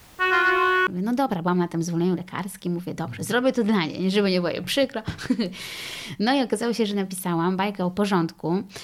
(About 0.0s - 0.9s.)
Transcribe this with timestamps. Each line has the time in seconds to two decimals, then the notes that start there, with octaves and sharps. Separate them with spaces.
0.20 F#4
0.32 F4
0.44 F#4